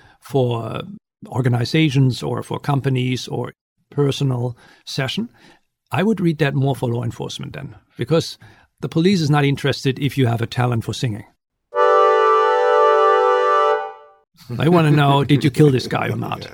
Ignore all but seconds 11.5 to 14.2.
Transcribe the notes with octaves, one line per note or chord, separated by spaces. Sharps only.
G4 A4 B4 D5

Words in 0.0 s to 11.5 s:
for organizations or for companies or personal session. I would read that more for law enforcement then, because the police is not interested if you have a talent for singing.